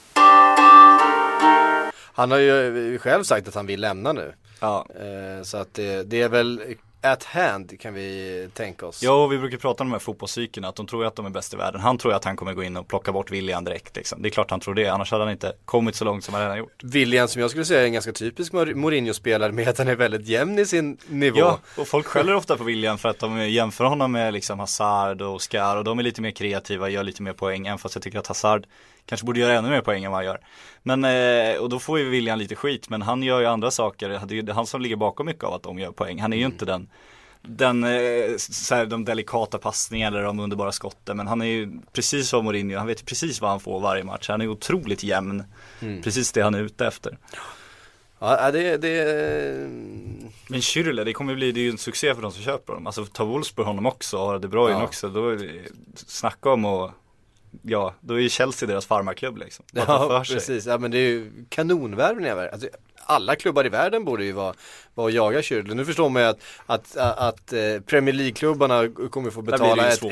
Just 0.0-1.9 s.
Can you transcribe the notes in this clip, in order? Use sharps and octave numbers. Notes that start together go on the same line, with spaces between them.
D4 G4 C5
D4 G4 C5
A3 D#4 G4 A#4
A3 D#4 G4 A#4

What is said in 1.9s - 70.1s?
Han har ju själv sagt att han vill lämna nu. Ja. Eh, så att det, det är väl at hand kan vi tänka oss. Ja, och vi brukar prata om de här fotbollspsykerna, att de tror att de är bäst i världen. Han tror att han kommer gå in och plocka bort William direkt liksom. Det är klart han tror det, annars hade han inte kommit så långt som han redan gjort. William som jag skulle säga är en ganska typisk Mourinho-spelare med att han är väldigt jämn i sin nivå. Ja, och folk skäller ofta på William för att de jämför honom med liksom Hazard och Oscar och de är lite mer kreativa, gör lite mer poäng, även fast jag tycker att Hazard kanske borde göra ännu mer poäng än vad han gör. Men, eh, och då får ju William lite skit, men han gör ju andra saker, det är ju han som ligger bakom mycket av att de gör poäng. Han är ju inte den den, eh, så här, de delikata passningarna eller de underbara skotten men han är ju precis som Mourinho, han vet ju precis vad han får varje match. Han är otroligt jämn, precis det han är ute efter. Ja, det, det, Men Schürrle, det kommer bli, det är ju en succé för de som köper honom. Alltså ta Wolfsburg honom också, och De Bruyne Ja. också, också. Då är det, snacka om och ja, då är ju Chelsea deras farmarklubb liksom. Ja precis, ja men det är ju kanonvärvningar. Alltså, alla klubbar i världen borde ju vara, vara att jaga Schürrle. Nu förstår man ju att, att, att, eh, Premier League-klubbarna kommer få betala ett, svårt,